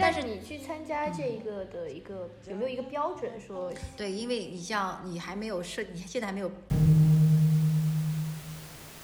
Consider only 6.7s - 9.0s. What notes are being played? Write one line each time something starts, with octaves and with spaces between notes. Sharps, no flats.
D3 D#3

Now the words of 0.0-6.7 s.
但是你去参加这个的一个有没有一个标准说？对，因为你像你还没有设，你现在还没有。